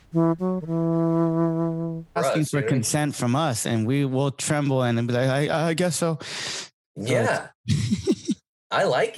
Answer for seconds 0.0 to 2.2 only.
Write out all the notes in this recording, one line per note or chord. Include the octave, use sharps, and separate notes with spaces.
E3
F#3
D#3
E3